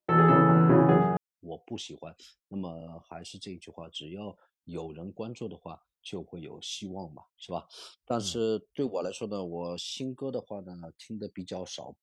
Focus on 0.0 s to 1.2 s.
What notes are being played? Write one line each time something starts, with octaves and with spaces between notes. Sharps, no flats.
E2 A4
G#4
C#3 E3 A4
E2
C#3 E3
F#2 G#4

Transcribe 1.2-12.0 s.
我不喜欢。那么还是这句话，只要有人关注的话。就会有希望嘛，是吧？但是对我来说呢，我新歌的话呢，听的比较少。